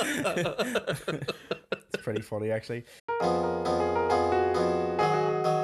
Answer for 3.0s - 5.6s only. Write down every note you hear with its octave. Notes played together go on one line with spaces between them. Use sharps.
A#4
F2 F3 B3 G#4
A#4
F2 F3 B3
G#4
A#4
F2 F3 B3 G#4
F#4
F2 F3 B3
G#2 D#3 F#3 G#4
F#4
G#4
D#3 F#3